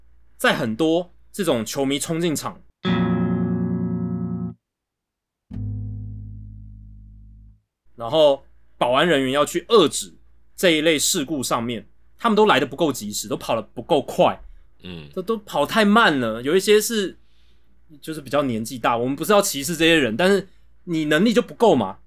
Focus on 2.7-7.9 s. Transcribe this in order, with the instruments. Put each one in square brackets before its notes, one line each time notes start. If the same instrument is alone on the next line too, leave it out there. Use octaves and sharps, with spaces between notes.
[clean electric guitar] F2 A#2 F#3
[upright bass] G#1 B3